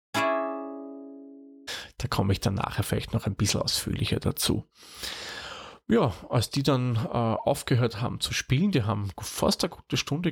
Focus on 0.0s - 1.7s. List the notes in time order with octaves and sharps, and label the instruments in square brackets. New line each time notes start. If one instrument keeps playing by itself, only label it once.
[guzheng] C#4 E4 G#4 D5 E5